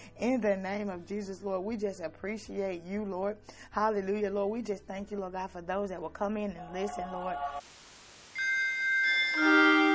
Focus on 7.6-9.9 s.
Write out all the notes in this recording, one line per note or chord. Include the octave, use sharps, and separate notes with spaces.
G6 C7
A6 C7
D#4 G4 F6